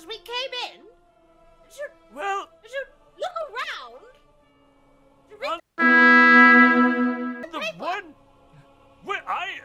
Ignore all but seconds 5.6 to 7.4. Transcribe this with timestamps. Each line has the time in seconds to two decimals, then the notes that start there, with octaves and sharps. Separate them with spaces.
5.80 B3 E4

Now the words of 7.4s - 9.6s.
on the, the one well, I,